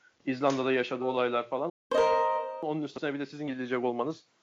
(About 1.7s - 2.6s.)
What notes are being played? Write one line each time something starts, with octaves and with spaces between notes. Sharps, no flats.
A#4 C5 D#5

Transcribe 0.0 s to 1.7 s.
İzlanda'da yaşadığı olaylar falan.